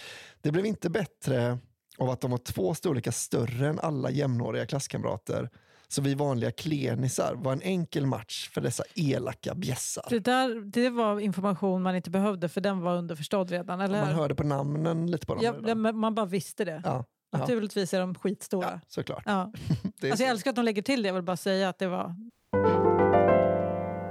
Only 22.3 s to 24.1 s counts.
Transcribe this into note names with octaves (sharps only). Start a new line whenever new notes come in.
G2 B4
F3 A4
G4
F3 F4 A4
G2 G4 B4
F3 D5 F5
F3 C5 E5